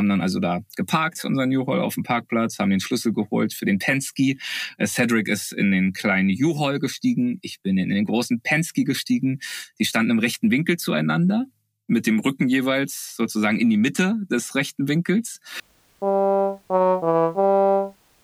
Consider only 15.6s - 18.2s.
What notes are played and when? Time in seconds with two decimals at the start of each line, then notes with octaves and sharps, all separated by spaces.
16.02 G3
16.70 F#3
17.03 E3
17.37 G3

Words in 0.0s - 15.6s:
Haben dann also da geparkt, unseren U-Haul auf dem Parkplatz, haben den Schlüssel geholt für den Penske. Äh, Cedric ist in den kleinen U-Haul gestiegen. Ich bin in den großen Penske gestiegen. Die standen im rechten Winkel zueinander mit dem Rücken jeweils sozusagen in die Mitte des rechten Winkels.